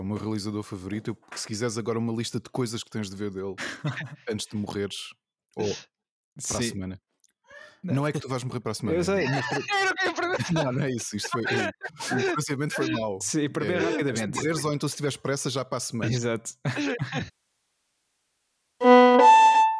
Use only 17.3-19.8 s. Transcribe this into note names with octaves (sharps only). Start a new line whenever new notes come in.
B3
A5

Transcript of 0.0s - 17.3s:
É o meu realizador favorito. Eu, se quiseres agora uma lista de coisas que tens de ver dele antes de morreres, ou para a Sim. semana. Não é que tu vais morrer para a semana. Eu sei, mas. Não, não é isso. Isto foi. O procedimento foi mau. se perder É, rapidamente. Se morreres, ou então se tiveres pressa, já para a semana. Exato.